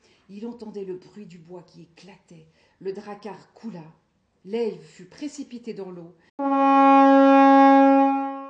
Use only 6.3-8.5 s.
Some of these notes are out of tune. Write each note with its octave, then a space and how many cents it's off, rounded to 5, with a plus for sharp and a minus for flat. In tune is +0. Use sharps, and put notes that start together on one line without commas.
C#4 -25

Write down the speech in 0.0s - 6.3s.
Il entendait le bruit du bois qui éclatait. Le dracar coula. L'Ève fut précipité dans l'eau,